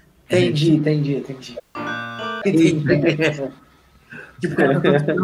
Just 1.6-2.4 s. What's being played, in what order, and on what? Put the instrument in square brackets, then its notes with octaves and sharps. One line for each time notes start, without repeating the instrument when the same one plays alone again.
[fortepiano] A1 A#2 D4 [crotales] D6
[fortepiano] A#2 [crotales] F#6 G6
[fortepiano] A3 A#4 D6 [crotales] F#7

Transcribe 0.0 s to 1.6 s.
Entendi, entendi, entendi.